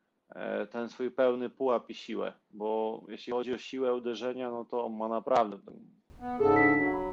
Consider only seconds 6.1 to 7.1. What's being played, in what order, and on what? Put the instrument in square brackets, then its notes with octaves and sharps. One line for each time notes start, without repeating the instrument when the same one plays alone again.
[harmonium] B3
[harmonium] G#2 C#3 A4 [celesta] G#4
[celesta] D4 B6
[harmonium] F#3
[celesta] B5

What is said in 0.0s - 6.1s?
e, ten swój pełny pułap i siłę, bo jeśli chodzi o siłę uderzenia, no to on ma naprawdę